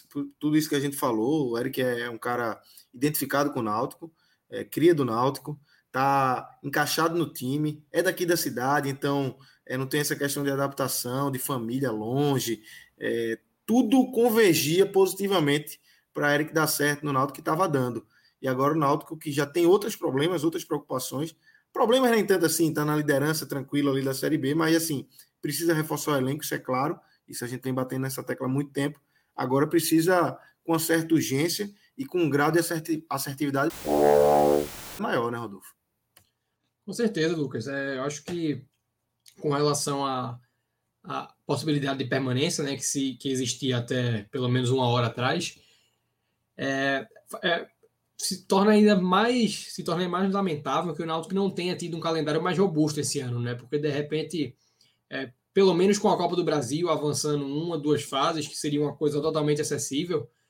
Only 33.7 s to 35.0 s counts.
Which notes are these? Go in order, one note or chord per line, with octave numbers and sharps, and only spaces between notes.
D2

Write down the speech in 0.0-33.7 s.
por tudo isso que a gente falou. O Eric é um cara identificado com o Náutico, é, cria do Náutico, tá encaixado no time, é daqui da cidade, então é, não tem essa questão de adaptação, de família longe. É, tudo convergia positivamente para Eric dar certo no Náutico que estava dando. E agora o Náutico que já tem outros problemas, outras preocupações. Problemas nem tanto assim, tá na liderança tranquila ali da Série B, mas assim, precisa reforçar o elenco, isso é claro. Isso a gente vem batendo nessa tecla há muito tempo. Agora precisa com certa urgência e com um grau de assertividade